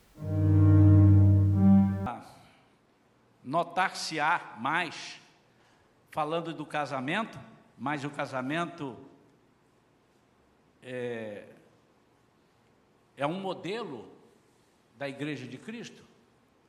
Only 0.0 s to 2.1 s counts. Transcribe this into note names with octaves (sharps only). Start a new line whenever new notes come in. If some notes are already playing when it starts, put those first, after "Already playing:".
G2 D#3
G3